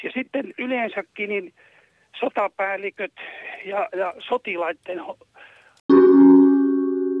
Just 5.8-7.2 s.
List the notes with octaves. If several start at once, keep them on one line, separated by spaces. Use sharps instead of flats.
C#4 F#4 G4